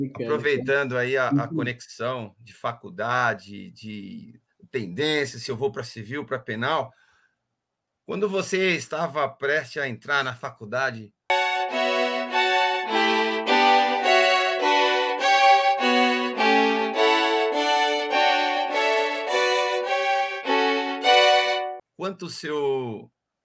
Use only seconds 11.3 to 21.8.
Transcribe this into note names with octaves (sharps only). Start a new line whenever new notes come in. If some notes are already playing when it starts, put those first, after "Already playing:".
Already playing: F#4 C#5 F#5 A5
B3 F#4 C#5 E5
F#4 C#5 F#5 A5
A3 E4 G4
B3 D4 G4
F#4 C#5 E5
D4 F#4 B4
G4 C#5 G5
B3 F#4 C#5
A3 C#4 G4
E4 A4 C#5 F#5 A5
D4 A4 D5 F#5
D4 F#4 C#5 G5
D4 A4 C#5 E5
F#4 B4 D5
G4 C#5 G5
C#4 F#4 A4
F#4 B4 D5 F#5